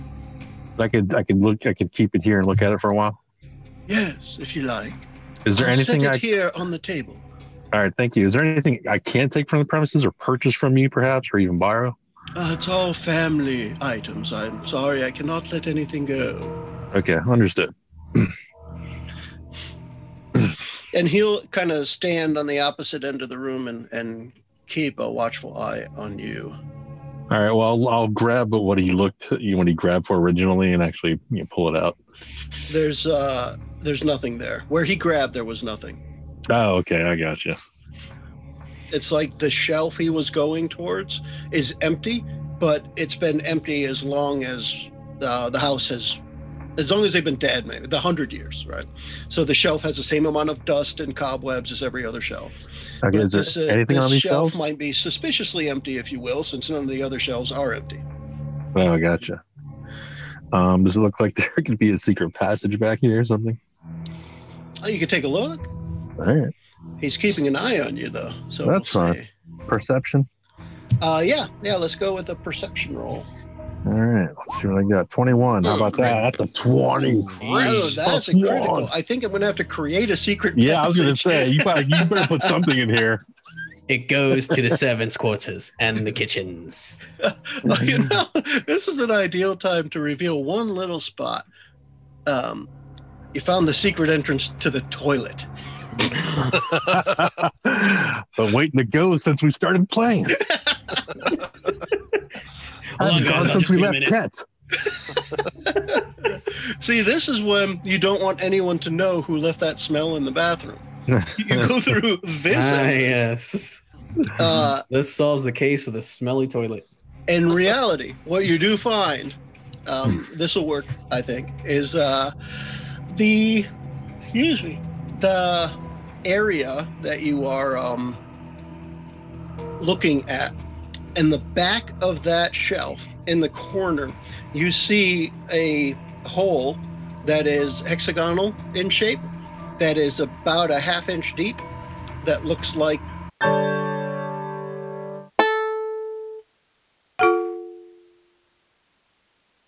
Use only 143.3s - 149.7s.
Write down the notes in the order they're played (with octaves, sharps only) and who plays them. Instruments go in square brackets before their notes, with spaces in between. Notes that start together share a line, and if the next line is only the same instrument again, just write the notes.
[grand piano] D3 G3 C#5 A5 G6 A6
[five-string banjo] A4
[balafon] F4 A4 F#5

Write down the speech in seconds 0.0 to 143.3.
I could, I could look, I could keep it here and look at it for a while. Yes, if you like. Is there I'll anything set I? it here on the table. All right, thank you. Is there anything I can take from the premises or purchase from you, perhaps, or even borrow? Uh, it's all family items. I'm sorry, I cannot let anything go. Okay, understood. and he'll kind of stand on the opposite end of the room and, and keep a watchful eye on you. All right, well, I'll, I'll grab what he looked, you what he grabbed for originally, and actually you know, pull it out. There's uh there's nothing there. Where he grabbed there was nothing. Oh, okay, I got you. It's like the shelf he was going towards is empty, but it's been empty as long as uh, the house has as long as they've been dead, maybe the hundred years, right? So the shelf has the same amount of dust and cobwebs as every other shelf. Okay, But this, uh, anything this on these shelf shelves? might be suspiciously empty, if you will, since none of the other shelves are empty. Oh, I gotcha. Um, does it look like there could be a secret passage back here or something? Oh, you could take a look. All right, He's keeping an eye on you, though. So That's we'll fine. perception. Uh, yeah, yeah. Let's go with a perception roll. All right, let's see what I got. Twenty-one. How about that? That's a twenty. Oh, that's a critical. I think I'm gonna have to create a secret. Yeah, I was gonna say you better, you better put something in here. It goes to the servants' quarters and the kitchens. You know, this is an ideal time to reveal one little spot. Um, you found the secret entrance to the toilet. Been waiting to go since we started playing. Hold on, I've guys, I'll since just we be a left minute. See, this is when you don't want anyone to know who left that smell in the bathroom. You go through this. Ah, yes. Uh, This solves the case of the smelly toilet. in reality, what you do find, um, this will work, I think, is uh, the excuse me, the area that you are um, looking at. In the back of that shelf, in the corner, you see a hole that is hexagonal in shape, that is about a half inch deep, that looks like